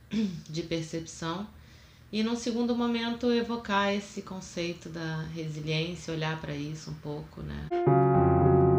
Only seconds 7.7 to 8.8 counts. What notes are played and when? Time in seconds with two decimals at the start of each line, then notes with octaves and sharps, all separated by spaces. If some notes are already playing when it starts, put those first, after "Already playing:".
Already playing: F4
7.86 C#3 F#3
8.14 F2
8.41 C#3 F#3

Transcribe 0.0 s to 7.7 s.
de percepção. E num segundo momento evocar esse conceito da resiliência, olhar para isso um pouco, né,